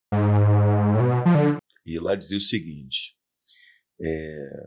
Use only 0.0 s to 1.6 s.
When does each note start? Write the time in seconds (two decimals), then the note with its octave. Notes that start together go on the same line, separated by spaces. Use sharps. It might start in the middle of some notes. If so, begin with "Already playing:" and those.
0.12 G#2
0.95 A2
1.00 B2
1.26 F3
1.35 D3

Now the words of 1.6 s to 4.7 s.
e lá dizia o seguinte: é,